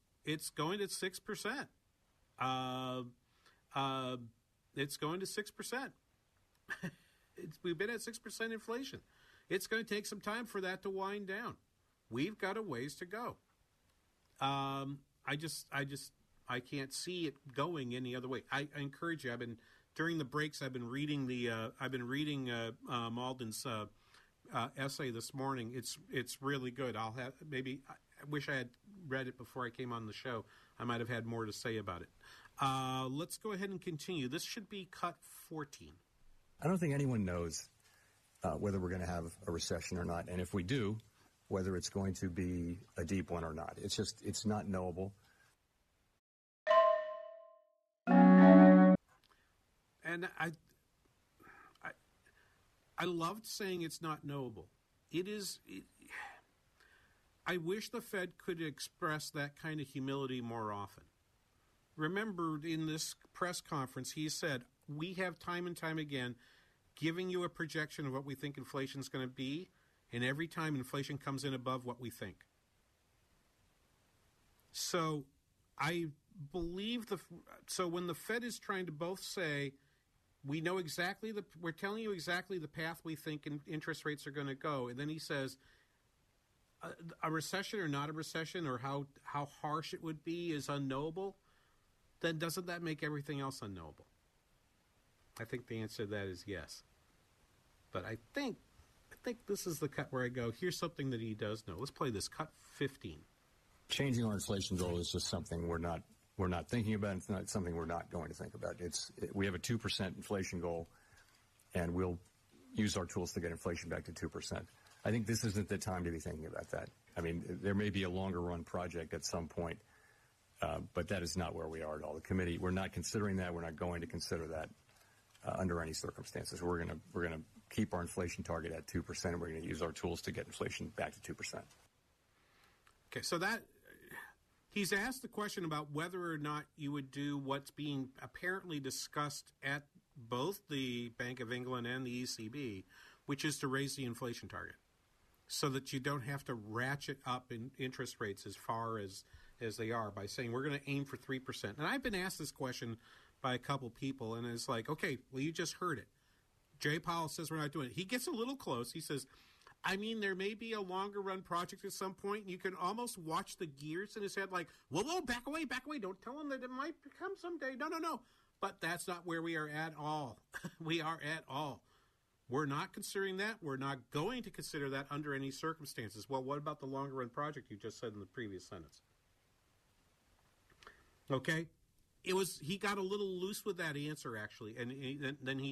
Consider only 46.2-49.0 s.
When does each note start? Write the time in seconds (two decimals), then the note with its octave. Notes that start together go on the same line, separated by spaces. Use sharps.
46.67 D#5 E5 C6
48.07 F#3 B3 C#4
48.38 C#4 D4 E5